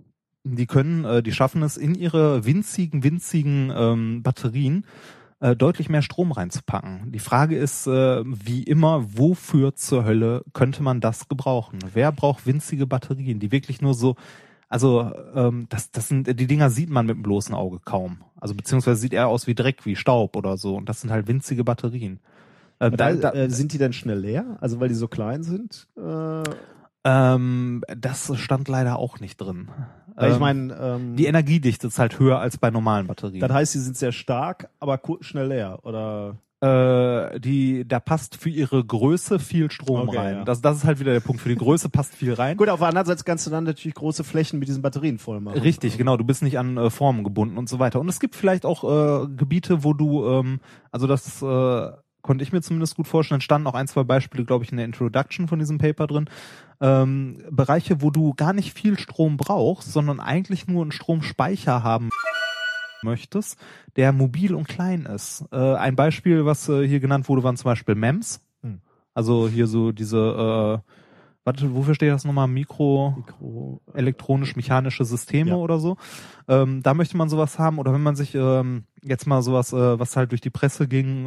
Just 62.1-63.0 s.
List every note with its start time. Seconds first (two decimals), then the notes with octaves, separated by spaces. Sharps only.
62.11 D6
62.18 F6
62.25 E5
62.32 F#6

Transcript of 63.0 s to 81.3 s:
möchtest, der mobil und klein ist. Äh, ein Beispiel, was äh, hier genannt wurde, waren zum Beispiel MEMS. Hm. Also hier so diese, äh, warte, wofür steht das nochmal? Mikro, Mikro, elektronisch-mechanische Systeme Ja. oder so. Ähm, da möchte man sowas haben. Oder wenn man sich ähm, jetzt mal sowas, äh, was halt durch die Presse ging